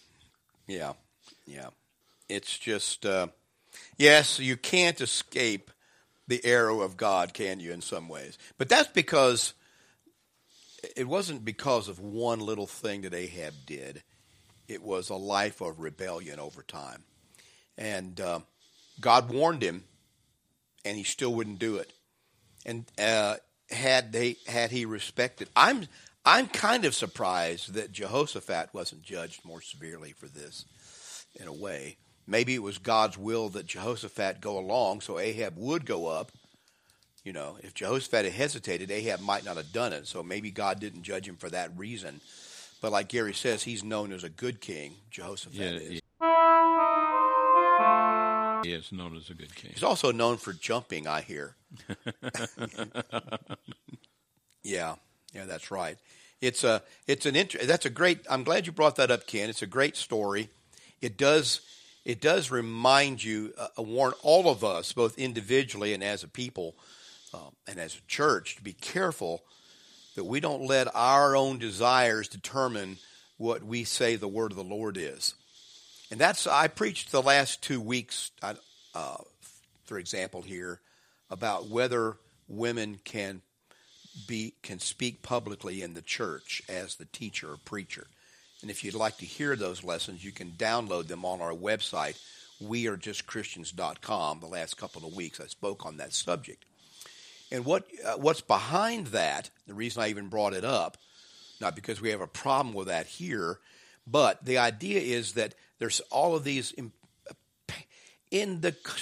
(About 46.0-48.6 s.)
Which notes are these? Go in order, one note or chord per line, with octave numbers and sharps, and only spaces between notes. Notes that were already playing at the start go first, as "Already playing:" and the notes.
E4
D#4
C5
F4
A3